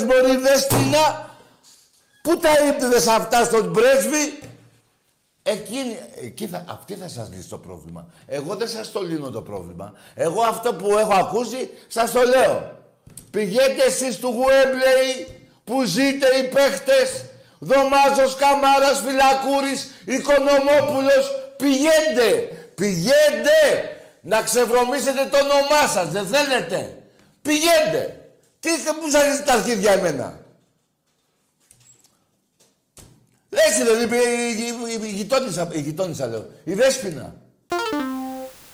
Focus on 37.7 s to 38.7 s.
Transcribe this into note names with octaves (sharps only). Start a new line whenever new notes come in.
F4
A#4
A4
D4
C4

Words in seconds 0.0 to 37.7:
μωρή δέστηνα, πού τα ύπτεδες αυτά στον πρέσβη, Εκείνη, εκεί θα, αυτή θα σας λύσει το πρόβλημα. Εγώ δεν σας το λύνω το πρόβλημα. Εγώ αυτό που έχω ακούσει, σας το λέω. Πηγαίνετε εσείς του Γουέμπλεϊ που ζείτε οι παίχτες, Δωμάζος, Καμάρας, Φυλακούρης, Οικονομόπουλος, πηγαίνετε, πηγαίνετε να ξεβρωμίσετε το όνομά σας, δεν θέλετε. Πηγαίνετε. Τι που σας τα αρχίδια εμένα; Έτσι δεν είπε η, η, η, η γειτόνισσα, η γειτόνισσα λέω, η Δέσποινα.